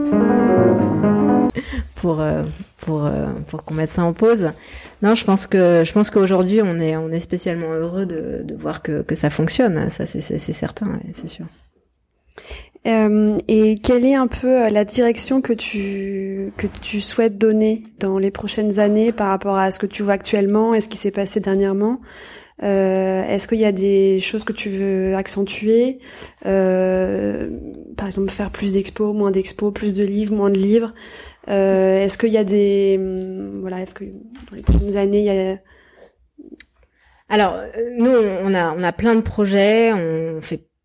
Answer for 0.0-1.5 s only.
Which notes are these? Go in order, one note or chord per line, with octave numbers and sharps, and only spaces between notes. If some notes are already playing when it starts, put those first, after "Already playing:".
Already playing: D4
G#3
A#3
B3
A#3
F#3
A#2
G#2
G#2
D#3
G#3
D4
B3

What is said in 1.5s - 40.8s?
pour pour pour qu'on mette ça en pause. Non, je pense que je pense qu'aujourd'hui on est on est spécialement heureux de, de voir que que ça fonctionne. Ça c'est c'est certain, c'est sûr. Euh, et quelle est un peu la direction que tu que tu souhaites donner dans les prochaines années par rapport à ce que tu vois actuellement et ce qui s'est passé dernièrement? Euh, Est-ce qu'il y a des choses que tu veux accentuer euh, Par exemple, faire plus d'expos, moins d'expos, plus de livres, moins de livres. Euh, est-ce qu'il y a des hum, voilà Est-ce que dans les prochaines années, il y a alors nous on a on a plein de projets, on fait